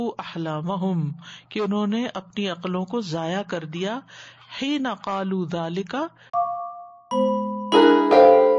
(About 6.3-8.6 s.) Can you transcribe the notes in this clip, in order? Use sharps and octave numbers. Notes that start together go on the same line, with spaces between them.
F5 C#6 D6
G#3 B3 C5 B5
D4 E4 G#4 A#4 B5 F#6
G4 A4 C5 F5 G5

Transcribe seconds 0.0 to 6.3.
احلام کہ انہوں نے اپنی عقلوں کو ضائع کر دیا۔ ہی نہ قالو دالکا